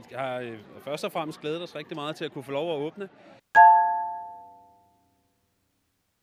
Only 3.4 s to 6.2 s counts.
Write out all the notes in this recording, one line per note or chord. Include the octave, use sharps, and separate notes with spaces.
F5 A5 G#6